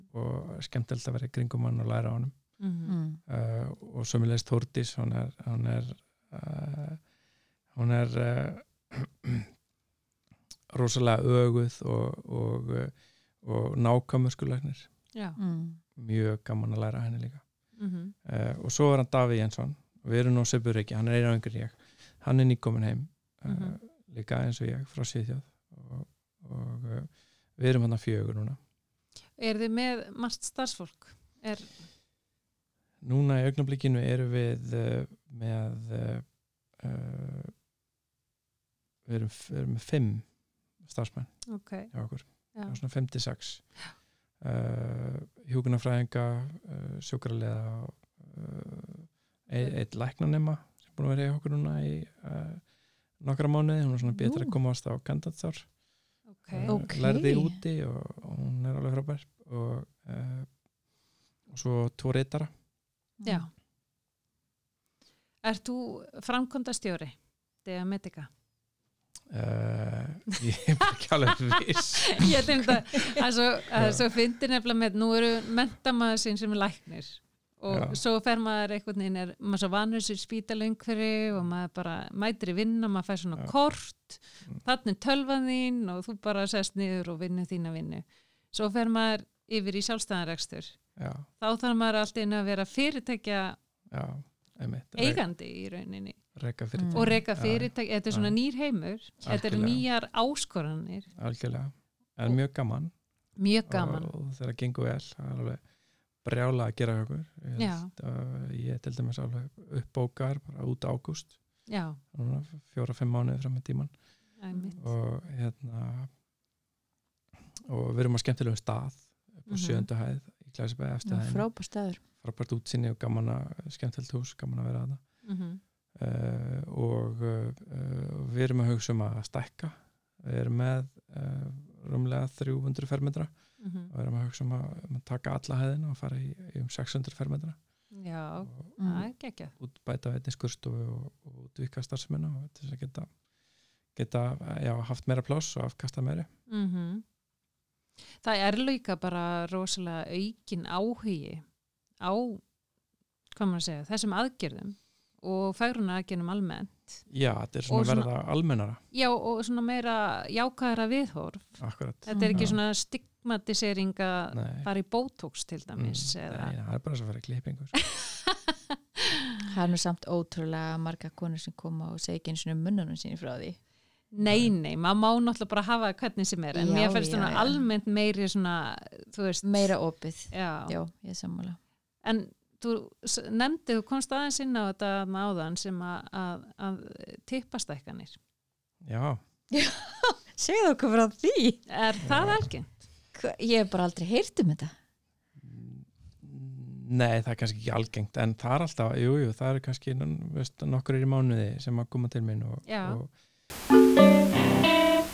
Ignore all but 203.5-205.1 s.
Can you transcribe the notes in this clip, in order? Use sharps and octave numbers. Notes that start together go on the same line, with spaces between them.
C4 F#4 A4
G3 D4 C#5
G2 C3 B3
D#4 E4 E5